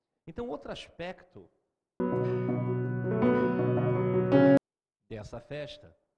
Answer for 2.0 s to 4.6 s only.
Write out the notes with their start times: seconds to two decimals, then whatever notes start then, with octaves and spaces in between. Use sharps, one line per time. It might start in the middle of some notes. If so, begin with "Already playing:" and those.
Already playing: F#3 B3
2.12 B2
2.30 F#3
2.48 B2
2.67 F#3
2.85 F#3
3.04 F#3
3.11 A3
3.22 F#3 B3
3.41 F#3
3.59 B2
3.77 B2
3.95 F#3
4.14 F#3
4.32 C#3 C#4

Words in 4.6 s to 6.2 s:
dessa festa